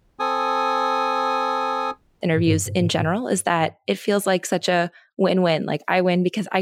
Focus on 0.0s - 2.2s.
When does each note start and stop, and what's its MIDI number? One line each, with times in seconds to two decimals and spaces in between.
0.20 1.91 60
0.20 1.91 69
0.20 1.91 80
0.20 1.91 87